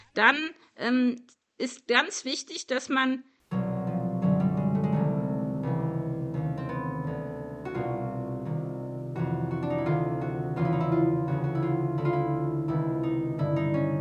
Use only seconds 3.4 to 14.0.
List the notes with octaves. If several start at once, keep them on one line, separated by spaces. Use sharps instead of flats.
C2 B2 F#3
F3
F#2 D3 F#3
G3
G#3
A3
G#3
C2 C3 D#3 A3
C#2 C3 E3
D#2 D#3
C4
B3
D2 D3
F#4
C2 B2 F4
C2 C3 D#3
F2 C3 E3 F#4
F#4
D4
D#4
E4
D2 C3 D#3 F4
F#4
E2 C#3 E3 F4
E4
D#4
E4
F4
D2 C#3 E3 F#4
F#4
E4
F4
D2 D3 E4
F4
E4
C#2 C3 D#3 E4
D#4
G2 D3 E4
D#4
C#4